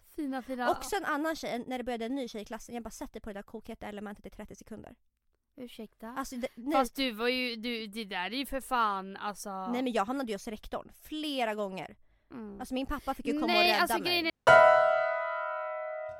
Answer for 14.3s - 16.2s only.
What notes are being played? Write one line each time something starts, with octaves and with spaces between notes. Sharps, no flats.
D#5 E5 F#5 B5 F6 F#6